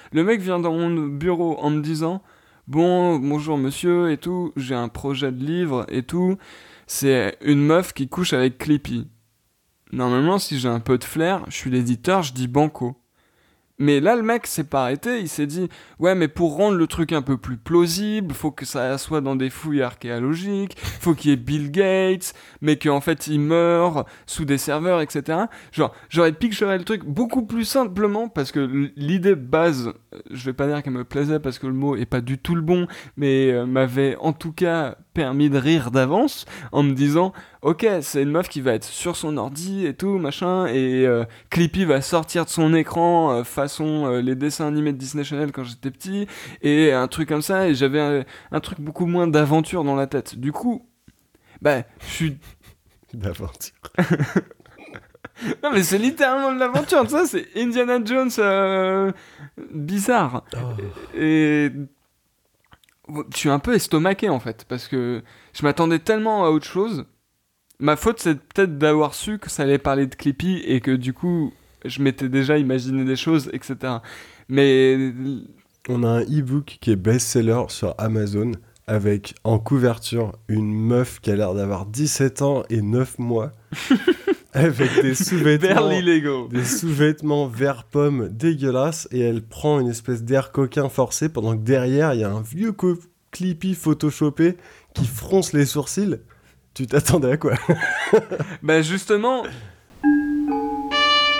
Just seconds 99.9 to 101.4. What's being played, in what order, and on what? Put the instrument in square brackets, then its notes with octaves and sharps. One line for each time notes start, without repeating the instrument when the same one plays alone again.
[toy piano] D4
C#4 A4 G#5
[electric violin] D5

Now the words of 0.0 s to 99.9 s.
Le mec vient dans mon bureau en me disant Bon, bonjour monsieur et tout, j'ai un projet de livre et tout. C'est une meuf qui couche avec Clippy. Normalement, si j'ai un peu de flair, je suis l'éditeur, je dis banco. Mais là, le mec s'est pas arrêté, il s'est dit Ouais, mais pour rendre le truc un peu plus plausible, faut que ça soit dans des fouilles archéologiques, faut qu'il y ait Bill Gates, mais qu'en fait il meurt sous des serveurs, etc. Genre, j'aurais picturé le truc beaucoup plus simplement parce que l'idée base, je vais pas dire qu'elle me plaisait parce que le mot est pas du tout le bon, mais euh, m'avait en tout cas permis de rire d'avance en me disant Ok, c'est une meuf qui va être sur son ordi et tout, machin, et euh, Clippy va sortir de son écran euh, façon les dessins animés de Disney Channel quand j'étais petit, et un truc comme ça, et j'avais un, un truc beaucoup moins d'aventure dans la tête. Du coup, bah, je suis. D'aventure. Non, mais c'est littéralement de l'aventure, ça, c'est Indiana Jones euh, bizarre. Et. Je suis un peu estomaqué en fait, parce que je m'attendais tellement à autre chose. Ma faute, c'est peut-être d'avoir su que ça allait parler de Clippy et que du coup, je m'étais déjà imaginé des choses, etc. Mais On a un e-book qui est best-seller sur Amazon avec en couverture une meuf qui a l'air d'avoir 17 ans et 9 mois avec des sous-vêtements des sous-vêtements vert pomme dégueulasses et elle prend une espèce d'air coquin forcé pendant que derrière il y a un vieux Clippy photoshopé qui fronce les sourcils. Tu t'attendais à quoi? Bah justement,